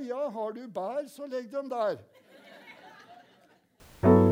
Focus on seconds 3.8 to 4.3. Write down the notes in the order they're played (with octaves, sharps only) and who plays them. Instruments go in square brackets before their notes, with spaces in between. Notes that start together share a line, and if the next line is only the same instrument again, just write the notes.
[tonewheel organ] G2 [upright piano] F#3 B3 E4 A4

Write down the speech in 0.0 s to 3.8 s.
ja, har du bær, så legg dem der.